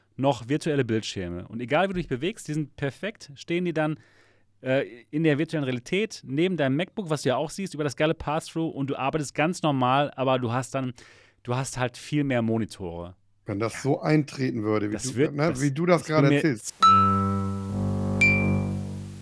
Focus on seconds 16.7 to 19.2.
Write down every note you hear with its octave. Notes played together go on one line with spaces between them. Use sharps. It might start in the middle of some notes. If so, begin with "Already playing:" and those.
G2 E6
G1
D7